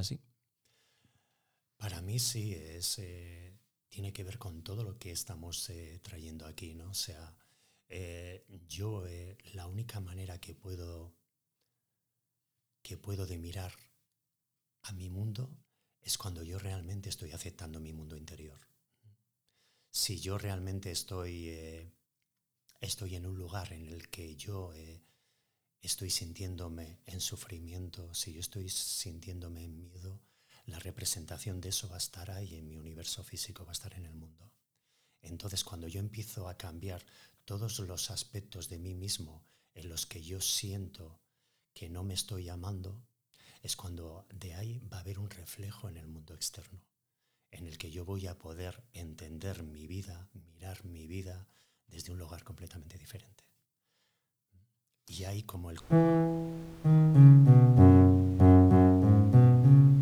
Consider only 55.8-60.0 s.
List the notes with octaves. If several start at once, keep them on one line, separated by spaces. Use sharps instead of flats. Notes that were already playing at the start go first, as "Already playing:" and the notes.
E3
D#3
C#3
B2
F#2
F#2
F#2
G#2
B2
C#3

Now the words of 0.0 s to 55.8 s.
así? Para mí sí, es, eh, tiene que ver con todo lo que estamos eh, trayendo aquí, ¿no? O sea, eh, yo la única manera que puedo que puedo de mirar a mi mundo es cuando yo realmente estoy aceptando mi mundo interior. Si yo realmente estoy, eh, estoy en un lugar en el que yo eh, estoy sintiéndome en sufrimiento, si yo estoy sintiéndome en miedo, la representación de eso va a estar ahí en mi universo físico, va a estar en el mundo. Entonces cuando yo empiezo a cambiar todos los aspectos de mí mismo en los que yo siento que no me estoy amando, es cuando de ahí va a haber un reflejo en el mundo externo, en el que yo voy a poder entender mi vida, mirar mi vida desde un lugar completamente diferente. Y ahí, como el